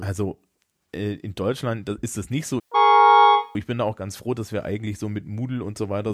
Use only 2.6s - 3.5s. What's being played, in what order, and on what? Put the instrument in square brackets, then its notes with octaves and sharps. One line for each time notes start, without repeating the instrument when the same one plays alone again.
[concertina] G#4 C#6 [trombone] A#4